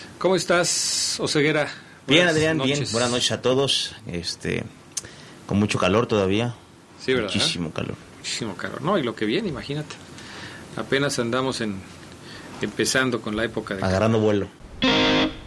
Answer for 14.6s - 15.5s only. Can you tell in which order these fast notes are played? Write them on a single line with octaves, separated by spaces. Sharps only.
C4 A#4 D#4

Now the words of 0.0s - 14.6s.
¿Cómo estás, Oseguera? Bien, Buenas Adrián, noches. bien. Buenas noches a todos. Este, con mucho calor todavía. Sí, ¿verdad? Muchísimo calor. Muchísimo calor. No, y lo que viene, imagínate. Apenas andamos en empezando con la época de Agarrando vuelo.